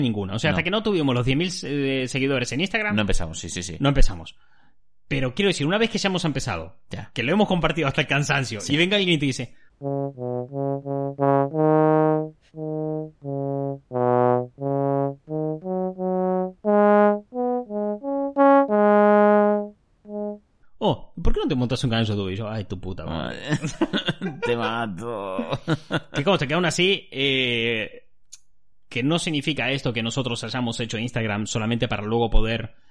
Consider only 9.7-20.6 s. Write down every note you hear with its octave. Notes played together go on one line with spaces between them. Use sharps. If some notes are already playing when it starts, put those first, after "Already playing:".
C#3
B2
C#3
C#3
C#3
D#3
D#3
C#3
B2
C#3
D#3
F#3
F#3
G#3
B3
G#3
C#4
C#4
G#3
G#3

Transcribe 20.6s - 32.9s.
oh, ¿por qué no te montas un canal en YouTube? Y yo, ay, tu puta madre. Te mato. Que consta que aún así, eh, que no significa esto que nosotros hayamos hecho Instagram solamente para luego poder